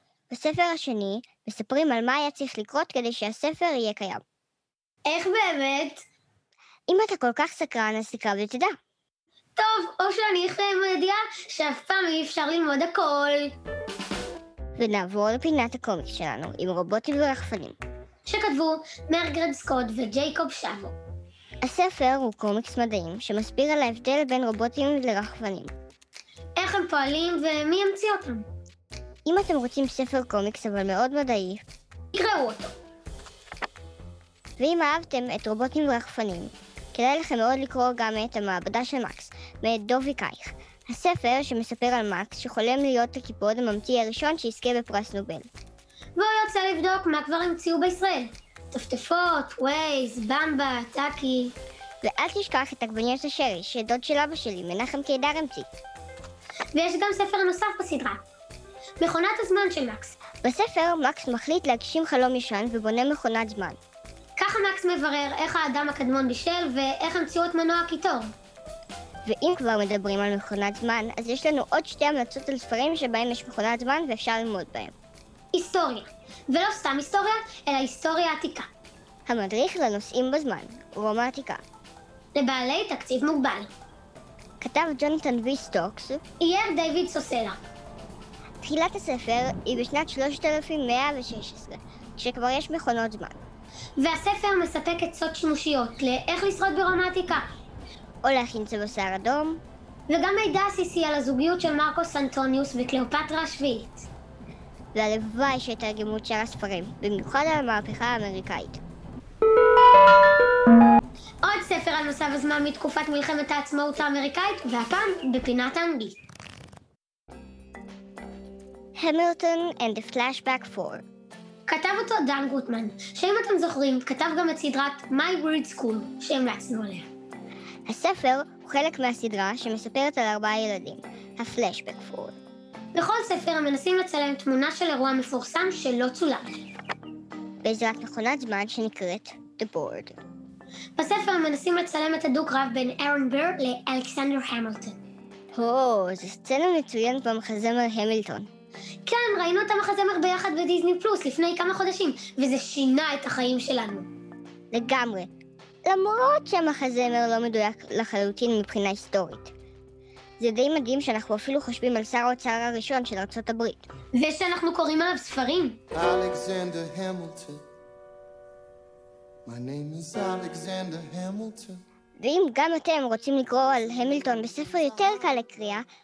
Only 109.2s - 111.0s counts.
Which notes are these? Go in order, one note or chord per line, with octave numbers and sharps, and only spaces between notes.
A4
B4
B5
D5
F6
A6
B4
A#3
G#5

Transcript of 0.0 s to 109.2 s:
בספר השני מספרים על מה היה צריך לקרות כדי שהספר יהיה קיים. איך באמת? אם אתה כל כך סקרן, אז תקרא ותדע. טוב, או שאני אחרי הידיעה שאף פעם אי אפשר ללמוד הכל. ונעבור לפינת הקומיקס שלנו עם רובוטים ורחפנים. שכתבו מרגרד סקוט וג'ייקוב שבו. הספר הוא קומיקס מדעים שמסביר על ההבדל בין רובוטים לרחפנים. איך הם פועלים ומי המציא אותם. אם אתם רוצים ספר קומיקס אבל מאוד מדעי, תקראו אותו. ואם אהבתם את רובוטים ורחפנים, כדאי לכם מאוד לקרוא גם את המעבדה של מקס, מאת דובי קייך. הספר שמספר על מקס שחולם להיות הקיפוד הממציא הראשון שיזכה בפרס נובל. והוא יוצא לבדוק מה כבר המציאו בישראל. טפטפות, ווייז, במבה, טאקי. ואל תשכח את עגבניות השרי, שדוד של אבא שלי, מנחם קידר המציא. ויש גם ספר נוסף בסדרה. מכונת הזמן של מקס. בספר מקס מחליט להגשים חלום ישן ובונה מכונת זמן. ככה מקס מברר איך האדם הקדמון בישל ואיך המציאו את מנוע הקיטור. ואם כבר מדברים על מכונת זמן, אז יש לנו עוד שתי המלצות על ספרים שבהם יש מכונת זמן ואפשר ללמוד בהם. היסטוריה. ולא סתם היסטוריה, אלא היסטוריה עתיקה. המדריך לנוסעים בזמן, רומא העתיקה. לבעלי תקציב מוגבל. כתב ג'ונתן וי סטוקס, אייר דיוויד סוסלה. תחילת הספר היא בשנת 3116, כשכבר יש מכונות זמן. והספר מספק עצות שימושיות לאיך לשרוד ברומא העתיקה. או להכין צבע שיער אדום, וגם מידע עסיסי על הזוגיות של מרקוס אנטוניוס וקליאופטרה השביעית. והלוואי שיתרגמו את שאר הספרים, במיוחד על המהפכה האמריקאית.